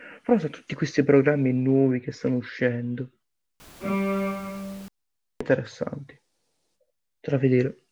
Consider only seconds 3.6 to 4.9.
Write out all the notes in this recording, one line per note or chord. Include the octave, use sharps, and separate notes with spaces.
G3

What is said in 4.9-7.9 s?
interessanti. Tra vedere.